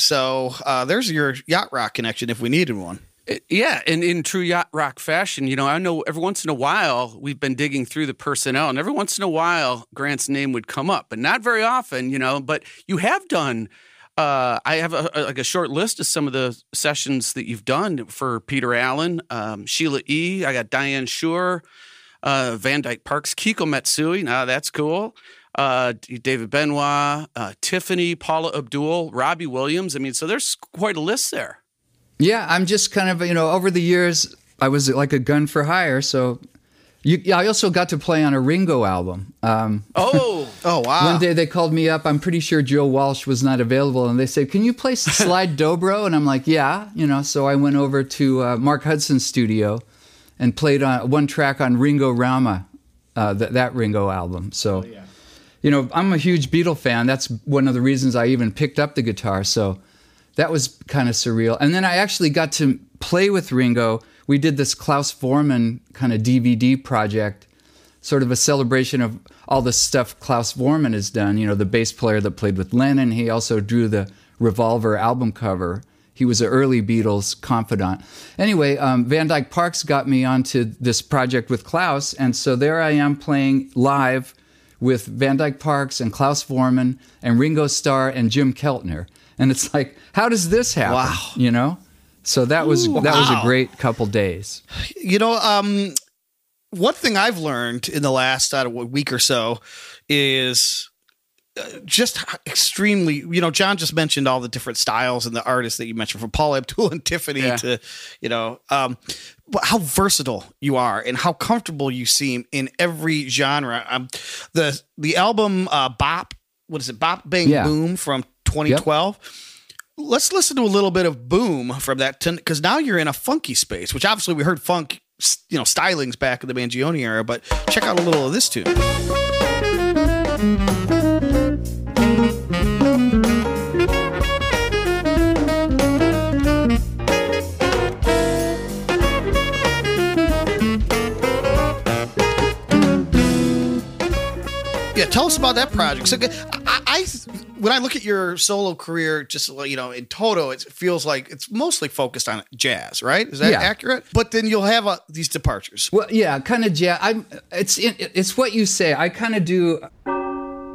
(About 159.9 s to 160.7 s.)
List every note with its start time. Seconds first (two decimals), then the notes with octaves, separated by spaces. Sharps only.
160.06 C#4 F#4 C#5 A#5 D6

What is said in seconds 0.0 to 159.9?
So uh, there's your yacht rock connection if we needed one. Yeah, and in true yacht rock fashion, you know, I know every once in a while we've been digging through the personnel, and every once in a while Grant's name would come up, but not very often, you know. But you have done. Uh, I have a, a, like a short list of some of the sessions that you've done for Peter Allen, um, Sheila E. I got Diane Schuur, uh, Van Dyke Parks, Keiko Matsui. Now that's cool. Uh, David Benoit, uh, Tiffany, Paula Abdul, Robbie Williams. I mean, so there's quite a list there. Yeah, I'm just kind of you know over the years I was like a gun for hire. So you, I also got to play on a Ringo album. Um, oh, oh wow! One day they called me up. I'm pretty sure Joe Walsh was not available, and they said, "Can you play slide dobro?" And I'm like, "Yeah," you know. So I went over to uh, Mark Hudson's studio and played on one track on Ringo Rama, uh, th- that Ringo album. So, oh, yeah. you know, I'm a huge Beatle fan. That's one of the reasons I even picked up the guitar. So that was kind of surreal. And then I actually got to play with Ringo. We did this Klaus Voormann kind of DVD project, sort of a celebration of all the stuff Klaus Voormann has done. You know, the bass player that played with Lennon. He also drew the Revolver album cover. He was an early Beatles confidant. Anyway, um, Van Dyke Parks got me onto this project with Klaus, and so there I am playing live with Van Dyke Parks and Klaus Voormann and Ringo Starr and Jim Keltner. And it's like, how does this happen? Wow. You know? So that was Ooh, that wow. was a great couple days. You know, um, one thing I've learned in the last uh, week or so is just extremely, you know, John just mentioned all the different styles and the artists that you mentioned from Paul Abdul and Tiffany yeah. to, you know, um, how versatile you are and how comfortable you seem in every genre. Um, the the album uh, Bop, what is it, Bop Bang yeah. Boom from 2012. Yep. Let's listen to a little bit of Boom from that because now you're in a funky space, which obviously we heard funk, you know, stylings back in the Mangione era, but check out a little of this tune. Tell us about that project. So, I, I, when I look at your solo career, just you know, in total, it feels like it's mostly focused on jazz, right? Is that yeah. accurate? But then you'll have uh, these departures. Well, yeah, kind of jazz. I'm. It's it's what you say. I kind of do.